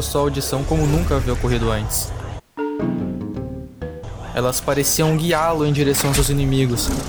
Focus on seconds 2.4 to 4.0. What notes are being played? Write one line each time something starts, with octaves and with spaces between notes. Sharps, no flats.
D4 A4 A#5
C3 E3 F#3 G#3 B3 E4
G#1 F#2 C3
G#2
D1 C3
D#2 B4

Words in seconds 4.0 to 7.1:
Elas pareciam guiá-lo em direção aos seus inimigos,